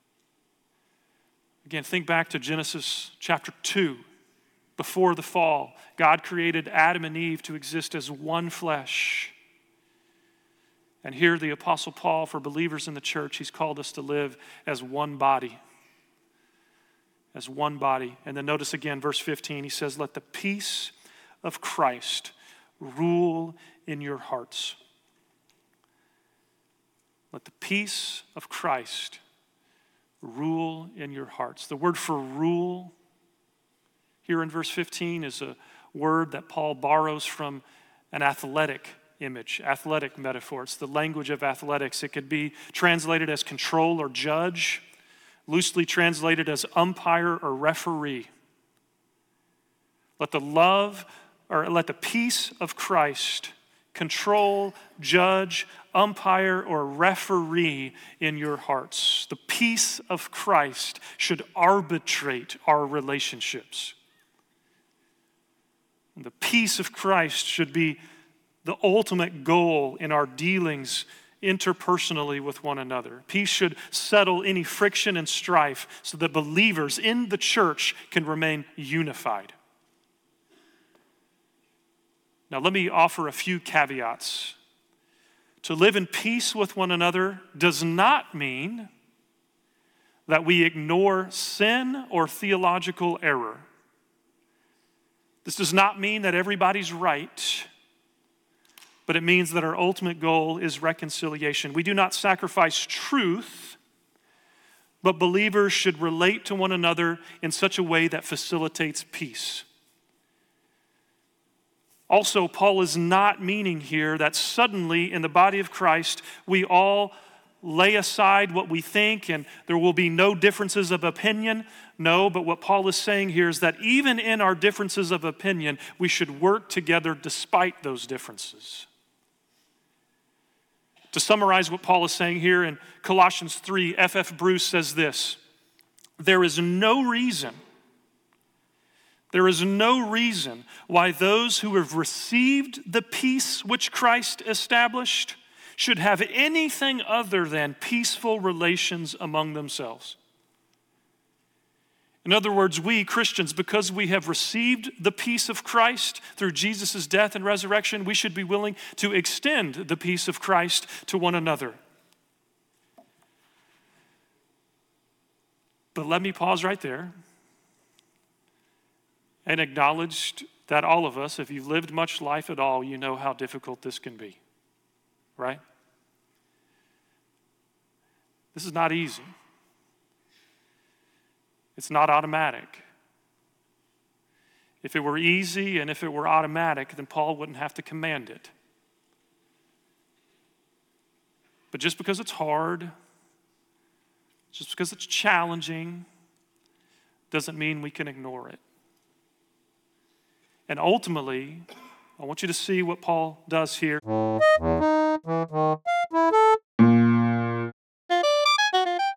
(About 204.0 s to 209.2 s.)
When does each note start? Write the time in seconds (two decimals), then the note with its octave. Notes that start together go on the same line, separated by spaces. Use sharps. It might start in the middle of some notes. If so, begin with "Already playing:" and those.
204.05 A2
204.40 D#5
204.58 E2
204.80 D#4
205.26 E3
205.51 D#3
205.87 F5
206.13 E4
206.32 A4
206.79 A#2
208.10 F4
208.23 D5
208.45 D6
208.58 G#5
208.73 F#4
208.86 F4
208.99 G5